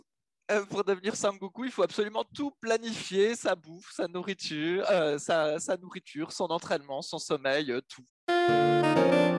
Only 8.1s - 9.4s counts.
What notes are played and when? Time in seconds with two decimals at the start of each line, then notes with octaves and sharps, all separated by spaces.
8.28 F4
8.48 D3 A#3
8.83 D#4
8.96 F3 C4 C#4 A#4
9.12 D4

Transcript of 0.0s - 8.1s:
euh, pour, devenir Sangoku, il faut absolument tout planifier sa bouffe, sa nourriture, sa, nourriture, son entraînement, son sommeil, tout.